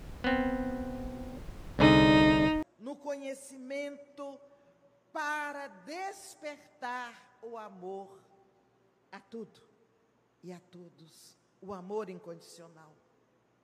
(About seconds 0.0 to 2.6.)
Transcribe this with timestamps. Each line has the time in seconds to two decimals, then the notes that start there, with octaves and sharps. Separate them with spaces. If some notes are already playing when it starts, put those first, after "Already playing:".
0.24 B3 C4
1.79 C2 D3 D#4 G#4